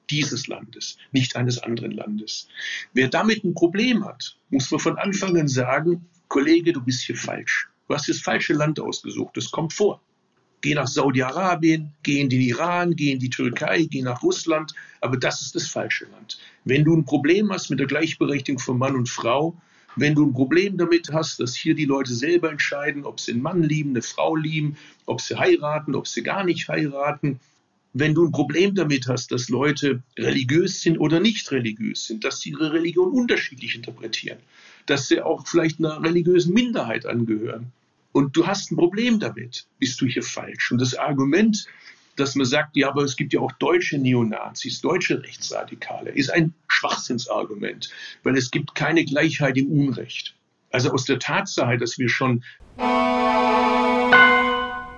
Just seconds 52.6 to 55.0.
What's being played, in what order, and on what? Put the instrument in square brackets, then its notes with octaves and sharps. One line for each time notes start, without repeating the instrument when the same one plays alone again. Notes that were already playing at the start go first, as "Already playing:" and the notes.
[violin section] A3 [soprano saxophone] B3
[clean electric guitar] F#5 C6